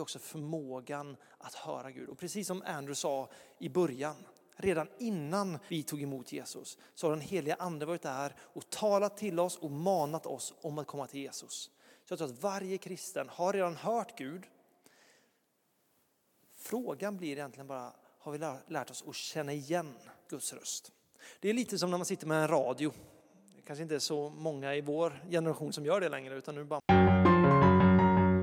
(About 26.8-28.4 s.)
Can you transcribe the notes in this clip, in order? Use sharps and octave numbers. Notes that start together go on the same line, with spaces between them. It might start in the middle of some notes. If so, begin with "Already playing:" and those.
F#2 G5
F#2
F3 C6
C#3
C6
F#2 B5
F#2
F#2 A#5
F#2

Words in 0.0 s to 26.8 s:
också förmågan att höra Gud. Och precis som Andrew sa i början, redan innan vi tog emot Jesus, så har den heliga ande varit där och talat till oss och manat oss om att komma till Jesus. Så jag tror att varje kristen har redan hört Gud. Frågan blir egentligen bara, har vi lärt oss att känna igen Guds röst? Det är lite som när man sitter med en radio kanske inte är så många i vår generation som gör det längre, utan nu bara